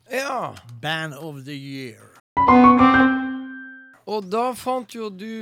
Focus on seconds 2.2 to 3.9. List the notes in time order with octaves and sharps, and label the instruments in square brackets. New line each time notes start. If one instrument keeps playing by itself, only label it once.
[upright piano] B5
[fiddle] B3 [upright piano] C6
[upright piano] C#6
[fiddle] C4 [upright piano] D6
[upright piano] G6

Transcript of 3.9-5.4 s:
Og da fant jo du